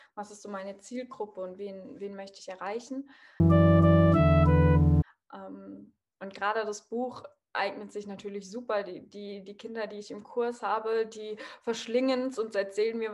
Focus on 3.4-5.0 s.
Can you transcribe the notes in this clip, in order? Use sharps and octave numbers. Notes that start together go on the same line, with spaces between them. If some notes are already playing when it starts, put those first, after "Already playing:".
Already playing: F#2 E3
D5
D5
E2 D3 E5
B4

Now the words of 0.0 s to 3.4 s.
was ist so meine Zielgruppe und wen, wen möchte ich erreichen?